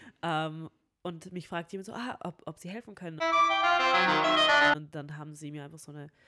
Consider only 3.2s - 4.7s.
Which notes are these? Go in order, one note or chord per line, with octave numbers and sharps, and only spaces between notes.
E4
D6
G5
F4
C4
F#3
D#3
E5
D#5
D4
D3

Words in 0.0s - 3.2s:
Ähm, und mich fragt jemand so, ah, ob, ob sie helfen können.